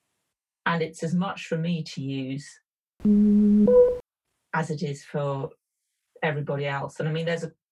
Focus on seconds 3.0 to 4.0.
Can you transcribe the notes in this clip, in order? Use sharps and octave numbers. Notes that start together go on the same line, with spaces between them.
G#3
B4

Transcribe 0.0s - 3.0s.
and it's as much for me to use